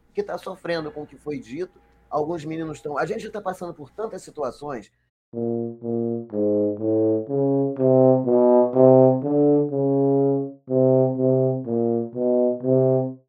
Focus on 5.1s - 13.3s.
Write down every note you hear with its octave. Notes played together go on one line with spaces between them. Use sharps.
A#2
A#2
G#2
A2
C#3
C3
B2
C3
D3
C#3
C3
C3
A#2
B2
C3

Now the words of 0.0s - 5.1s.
que está sofrendo com o que foi dito. Alguns meninos estão. A gente está passando por tantas situações.